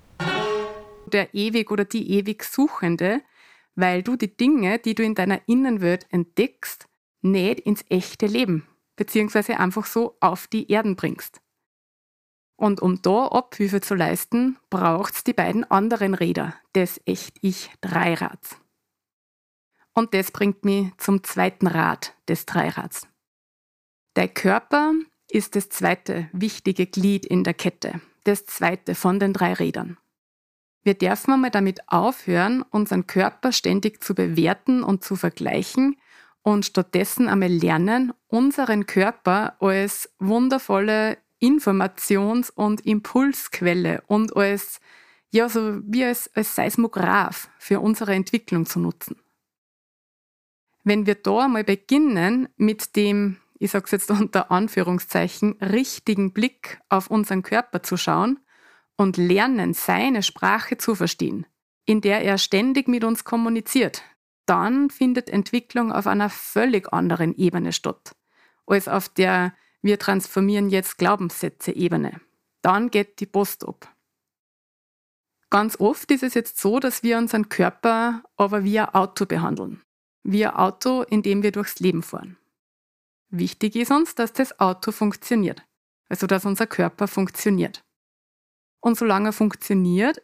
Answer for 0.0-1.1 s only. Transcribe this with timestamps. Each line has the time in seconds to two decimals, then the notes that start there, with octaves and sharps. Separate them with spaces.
0.20 E3
0.27 F#4
0.35 G#3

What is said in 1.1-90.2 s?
der ewig oder die ewig Suchende, weil du die Dinge, die du in deiner Innenwelt entdeckst, nicht ins echte Leben, beziehungsweise einfach so auf die Erden bringst. Und um da Abhilfe zu leisten, braucht es die beiden anderen Räder des Echt-Ich-Dreirads. Und das bringt mich zum zweiten Rad des Dreirads. Der Körper ist das zweite wichtige Glied in der Kette, das zweite von den drei Rädern. Wir dürfen einmal damit aufhören, unseren Körper ständig zu bewerten und zu vergleichen und stattdessen einmal lernen, unseren Körper als wundervolle Informations- und Impulsquelle und als, ja, so wie als, als Seismograph für unsere Entwicklung zu nutzen. Wenn wir da einmal beginnen mit dem, ich sage es jetzt unter Anführungszeichen, richtigen Blick auf unseren Körper zu schauen und lernen, seine Sprache zu verstehen, in der er ständig mit uns kommuniziert, dann findet Entwicklung auf einer völlig anderen Ebene statt, als auf der wir transformieren jetzt Glaubenssätze Ebene. Dann geht die Post ab. Ganz oft ist es jetzt so, dass wir unseren Körper aber wie ein Auto behandeln. Wie ein Auto, in dem wir durchs Leben fahren. Wichtig ist uns, dass das Auto funktioniert. Also, dass unser Körper funktioniert. Und solange er funktioniert,